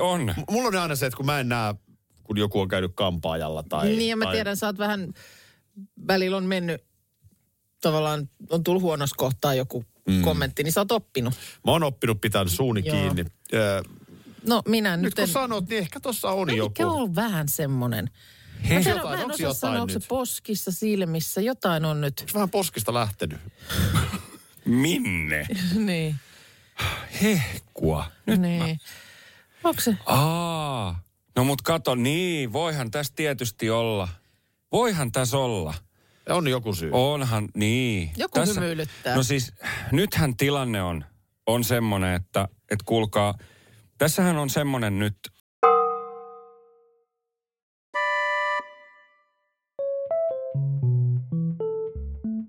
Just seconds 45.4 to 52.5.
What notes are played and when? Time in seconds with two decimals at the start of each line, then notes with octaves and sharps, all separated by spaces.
45.63 A#4 F#5 G5 C6 D#6
47.95 D5 B5
49.79 C#5
50.11 E5
50.31 C5
50.55 C#3
50.83 B2
51.32 E3
51.60 A4
51.95 C#2
52.24 A3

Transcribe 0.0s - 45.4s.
on. Mulla on aina se, että kun mä en näe, kun joku on käynyt kampaajalla tai... niin ja mä tai, tiedän, sä oot vähän, välillä on mennyt, tavallaan on tullut huonossa kohtaa joku mm. kommentti, niin sä oot oppinut. Mä oon oppinut pitää suuni Joo. kiinni. Ö, No minä Nyt nyt, kun en... sanot, niin ehkä tossa on No, joku. mikä on vähän semmoinen. Hei, Mä, jotain, mä en onks osaa jotain sanoa, onko se nyt? poskissa, silmissä, jotain on nyt. Onko vähän poskista lähtenyt? Minne? niin, Hehkua. Nyt niin. Onko se? Aa. No mut kato, niin, voihan tässä tietysti olla. Voihan tässä olla. On joku syy. Onhan, niin. Joku hymyilyttää. No siis, nythän tilanne on, on semmoinen, että, että kuulkaa, tässähän on semmoinen nyt